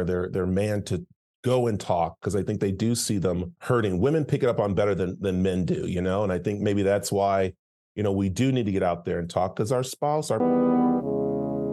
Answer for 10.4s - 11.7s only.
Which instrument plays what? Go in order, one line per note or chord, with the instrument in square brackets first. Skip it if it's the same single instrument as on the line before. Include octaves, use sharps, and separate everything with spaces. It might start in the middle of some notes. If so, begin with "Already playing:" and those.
Already playing: [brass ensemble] E2 D#3 G3 B3
E2 C#3 G#3